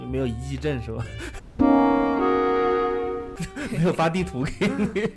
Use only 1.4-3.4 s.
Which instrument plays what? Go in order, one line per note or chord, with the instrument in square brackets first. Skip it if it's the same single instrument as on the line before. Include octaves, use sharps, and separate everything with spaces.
[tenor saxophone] A#3 [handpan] B3 C#4 D#4
[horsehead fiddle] F#4 A#4 [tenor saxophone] G#4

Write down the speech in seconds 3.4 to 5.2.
没有发地图给你。